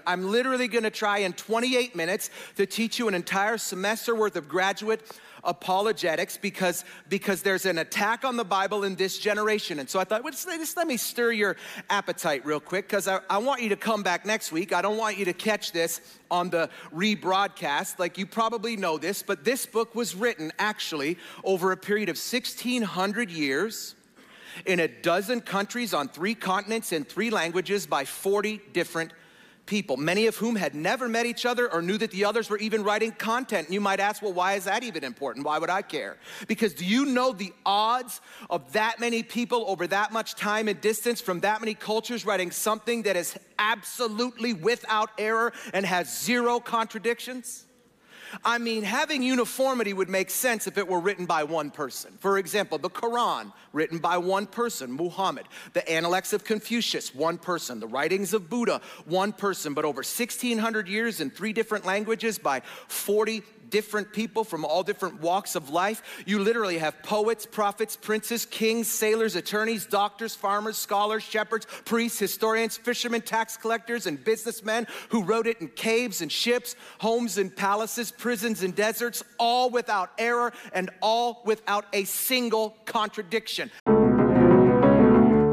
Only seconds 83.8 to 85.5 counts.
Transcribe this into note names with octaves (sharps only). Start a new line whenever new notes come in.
C#2 A3
B2
C#2 G#3
F3
B2
F3
C#2 F#3
B2 B3
C#2 C#4
B2 A3
D2
D3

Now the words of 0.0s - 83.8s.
I'm literally gonna try in 28 minutes to teach you an entire semester worth of graduate apologetics because, because there's an attack on the Bible in this generation. And so I thought, well, just, just let me stir your appetite real quick because I, I want you to come back next week. I don't want you to catch this on the rebroadcast. Like you probably know this, but this book was written actually over a period of 1600 years in a dozen countries on three continents in three languages by 40 different people, many of whom had never met each other or knew that the others were even writing content. And you might ask, well, why is that even important? Why would I care? Because do you know the odds of that many people over that much time and distance from that many cultures writing something that is absolutely without error and has zero contradictions? I mean, having uniformity would make sense if it were written by one person. For example, the Quran, written by one person, Muhammad. The Analects of Confucius, one person. The writings of Buddha, one person. But over 1600 years in three different languages by 40 different people from all different walks of life. You literally have poets, prophets, princes, kings, sailors, attorneys, doctors, farmers, scholars, shepherds, priests, historians, fishermen, tax collectors, and businessmen who wrote it in caves and ships, homes and palaces, prisons and deserts, all without error and all without a single contradiction.